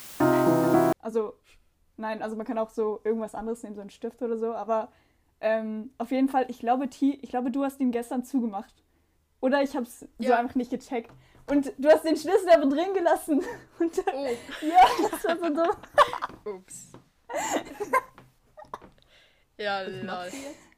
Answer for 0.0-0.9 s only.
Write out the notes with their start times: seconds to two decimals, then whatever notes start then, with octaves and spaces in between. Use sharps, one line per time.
0.20 C3 D#4 F4
0.46 E3
0.64 F4
0.74 E3 E4 F#4